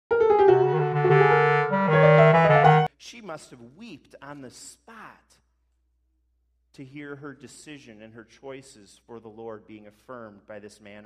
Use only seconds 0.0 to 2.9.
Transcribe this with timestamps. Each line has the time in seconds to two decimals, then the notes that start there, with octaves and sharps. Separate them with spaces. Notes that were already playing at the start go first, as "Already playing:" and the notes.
0.11 A#4
0.20 A4
0.30 G#4
0.39 G4
0.48 C3 F#4
0.64 C#3
0.73 D#3
0.79 D3
0.94 D3
1.04 F#4
1.10 D3 G4
1.20 G#4
1.30 A#4
1.72 G3
1.88 D#3
1.93 C#5
2.03 D5
2.18 E5
2.34 E3 E5
2.44 D#5
2.49 D3
2.54 F5
2.64 D#3 F#5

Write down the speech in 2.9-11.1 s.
She must have wept on the spot to hear her decision and her choices for the Lord being affirmed by this man